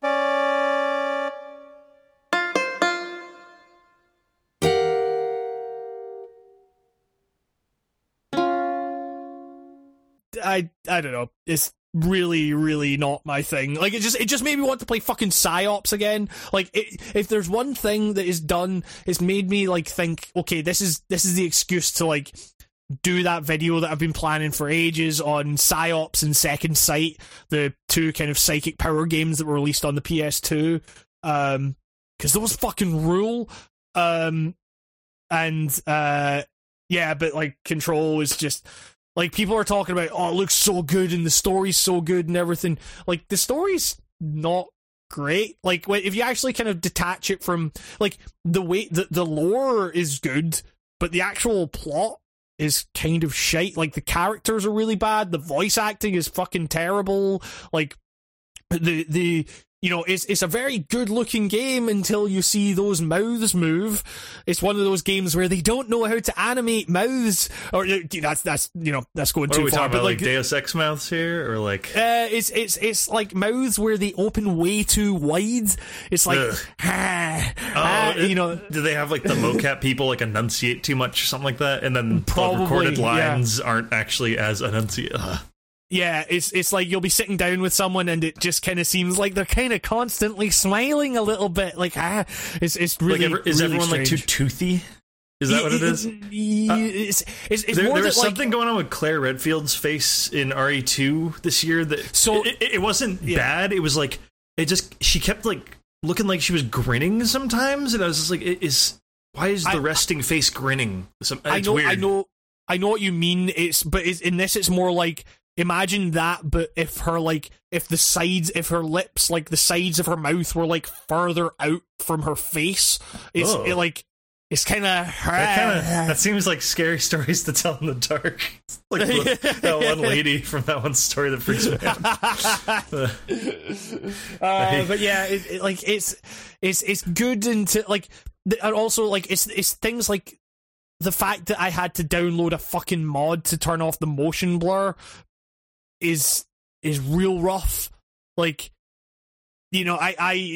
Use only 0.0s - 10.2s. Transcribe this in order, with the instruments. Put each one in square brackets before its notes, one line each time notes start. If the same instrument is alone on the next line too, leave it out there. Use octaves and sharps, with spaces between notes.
[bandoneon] C#4 D5
[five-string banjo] F4
C5
F4
[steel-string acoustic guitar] G4 A#4 F5 F#5
[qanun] C#4 F4